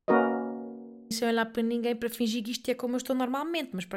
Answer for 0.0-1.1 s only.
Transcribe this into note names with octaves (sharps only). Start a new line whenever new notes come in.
A#3 C#4 F#4 A#4 B4 D#5